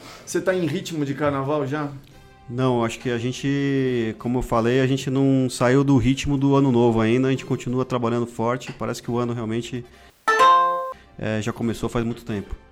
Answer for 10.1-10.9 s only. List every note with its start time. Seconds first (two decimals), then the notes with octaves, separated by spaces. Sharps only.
10.28 A4
10.39 F3 C5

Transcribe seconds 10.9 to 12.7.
é, já começou faz muito tempo.